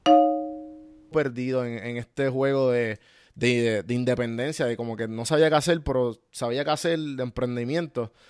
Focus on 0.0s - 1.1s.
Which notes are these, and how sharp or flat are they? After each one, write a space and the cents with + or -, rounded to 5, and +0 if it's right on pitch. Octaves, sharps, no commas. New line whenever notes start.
D#4 +0 C#5 +0 F5 +15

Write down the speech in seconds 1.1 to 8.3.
perdido en, este juego de, de, independencia, de como que no sabía qué hacer, pero sabía qué hacer de emprendimiento,